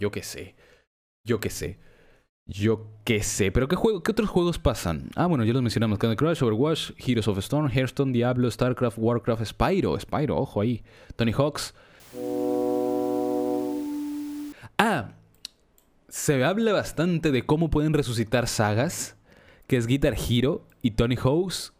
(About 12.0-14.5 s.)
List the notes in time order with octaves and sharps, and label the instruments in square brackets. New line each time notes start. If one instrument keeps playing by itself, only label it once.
[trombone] B2 [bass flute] D4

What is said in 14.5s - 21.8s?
Ah, se habla bastante de cómo pueden resucitar sagas. Que es Guitar Hero y Tony Hawks.